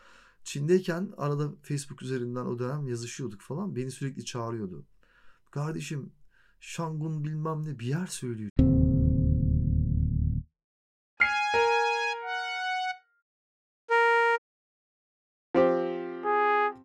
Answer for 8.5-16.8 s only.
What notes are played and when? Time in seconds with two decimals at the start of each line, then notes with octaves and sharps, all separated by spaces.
8.59 D1 D#2 C3 C4
11.20 G#5 F6 C7 D#7
11.54 A#4
12.22 F#5
13.90 A#4
15.55 F3 C4 G4
16.25 G#4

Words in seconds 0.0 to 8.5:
Çin'deyken arada Facebook üzerinden o dönem yazışıyorduk falan. Beni sürekli çağırıyordu. Kardeşim Şangun bilmem ne bir yer söylüyor.